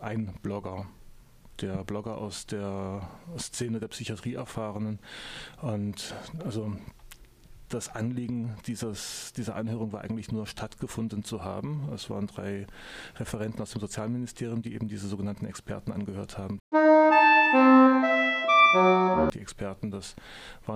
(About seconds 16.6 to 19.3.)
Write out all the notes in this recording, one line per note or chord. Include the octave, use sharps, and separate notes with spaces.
D#4
A5
C4
E5
D6
F#3
D#2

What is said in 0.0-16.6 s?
ein Blogger der Blogger aus der Szene der Psychiatrie erfahrenen. Und also das Anliegen dieses, dieser Anhörung war eigentlich nur stattgefunden zu haben. Es waren drei Referenten aus dem Sozialministerium, die eben diese sogenannten Experten angehört haben.